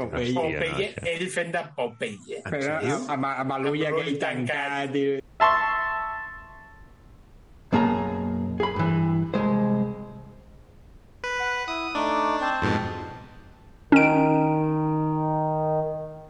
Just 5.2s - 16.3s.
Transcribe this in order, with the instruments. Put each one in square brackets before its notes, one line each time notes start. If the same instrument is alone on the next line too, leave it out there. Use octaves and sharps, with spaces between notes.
[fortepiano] E5 A5 C6 C#6
[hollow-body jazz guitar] F#2 B2 A#3 G#4 G#5 A#5
G#4 B5
G2 E3
C2 B2 G#3 C5
[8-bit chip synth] B4
[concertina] F#5
[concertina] E4 [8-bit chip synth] D#6
[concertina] A3 D#4 D6 [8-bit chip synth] D4
[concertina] C4 C5 A5
[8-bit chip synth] F2 G#2 B2
[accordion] D#3 [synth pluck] C#4 D7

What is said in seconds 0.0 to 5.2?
Popeye. Popeye, ell fent de Popeye. Però amb, amb l'ull aquell tancat i,